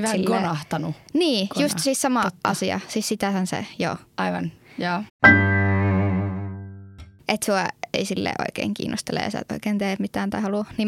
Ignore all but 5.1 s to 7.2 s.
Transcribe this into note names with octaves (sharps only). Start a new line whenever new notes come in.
G2 G6 B6